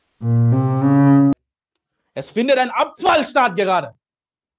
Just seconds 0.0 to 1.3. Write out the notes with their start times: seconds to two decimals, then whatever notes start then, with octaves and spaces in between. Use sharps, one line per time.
0.23 A#2
0.52 C3
0.83 C#3